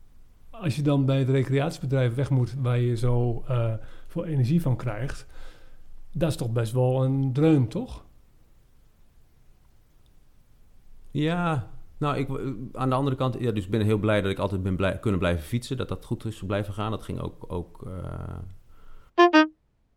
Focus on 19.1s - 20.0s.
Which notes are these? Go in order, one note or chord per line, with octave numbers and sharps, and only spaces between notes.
F4
D#4